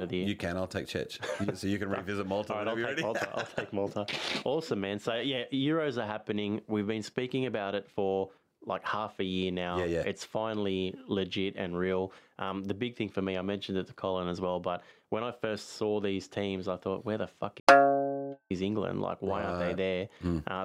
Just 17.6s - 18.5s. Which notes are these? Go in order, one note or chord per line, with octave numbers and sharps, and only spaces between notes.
C#3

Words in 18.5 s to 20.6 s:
is England? Like, why aren't they there? Hmm. Uh,